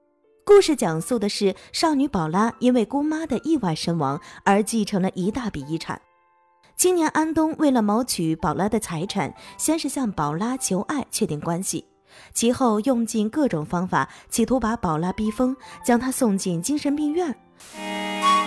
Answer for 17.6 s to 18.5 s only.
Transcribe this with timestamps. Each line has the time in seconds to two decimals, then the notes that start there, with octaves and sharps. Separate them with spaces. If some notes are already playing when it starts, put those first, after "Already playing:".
17.74 G3 A#3 D#4 G#4
18.23 C#6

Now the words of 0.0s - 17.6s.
故事讲述的是少女宝拉因为姑妈的意外身亡而继承了一大笔遗产。青年安东为了谋取宝拉的财产，先是向宝拉求爱，确定关系，其后用尽各种方法，企图把宝拉逼疯，将她送进精神病院，